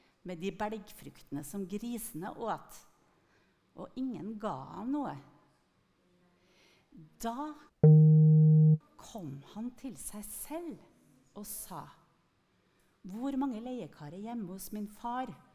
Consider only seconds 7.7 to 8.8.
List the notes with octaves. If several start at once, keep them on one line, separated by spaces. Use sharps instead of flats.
D#3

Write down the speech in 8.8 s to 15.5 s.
kom han til seg selv og sa, 'Hvor mange leiekarer hjemme hos min far